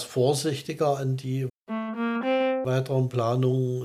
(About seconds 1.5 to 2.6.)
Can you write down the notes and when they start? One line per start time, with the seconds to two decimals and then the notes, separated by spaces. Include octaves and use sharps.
1.69 A3
1.96 A#3
2.24 C4